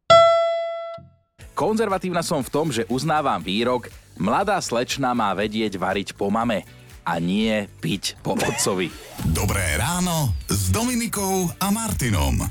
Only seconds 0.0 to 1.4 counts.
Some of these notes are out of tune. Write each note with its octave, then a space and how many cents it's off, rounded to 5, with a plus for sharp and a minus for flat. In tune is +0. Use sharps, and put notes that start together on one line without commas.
E5 +30